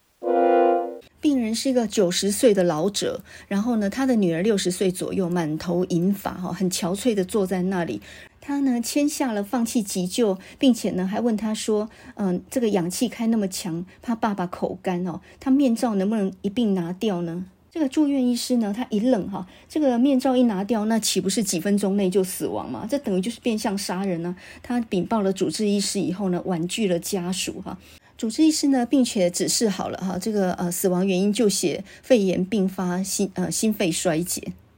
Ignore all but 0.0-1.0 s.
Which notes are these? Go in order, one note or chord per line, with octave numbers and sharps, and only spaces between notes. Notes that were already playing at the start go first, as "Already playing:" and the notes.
C4 F4 A#4 B4 D5